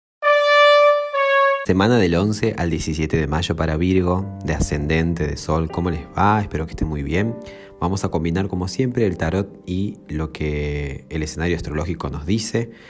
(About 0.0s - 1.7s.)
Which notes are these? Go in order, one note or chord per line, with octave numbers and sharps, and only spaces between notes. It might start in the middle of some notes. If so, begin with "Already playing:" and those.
D5
C#5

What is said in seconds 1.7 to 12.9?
Semana del 11 al 17 de mayo para Virgo, de ascendente, de sol, ¿cómo les va? Espero que estén muy bien. Vamos a combinar como siempre el tarot y lo que el escenario astrológico nos dice